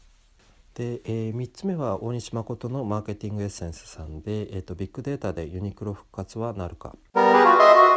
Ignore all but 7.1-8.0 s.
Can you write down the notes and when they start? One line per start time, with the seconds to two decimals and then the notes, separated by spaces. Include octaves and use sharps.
7.16 G3 B3 A#4
7.33 G4 G#4 B4
7.45 F4 F#4
7.59 D#5 E5 C6
7.76 F#4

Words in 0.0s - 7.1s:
で、えー、3つ目は大西誠のマーケティングエッセンスさんで、えーと、ビッグデータでユニクロ復活はなるか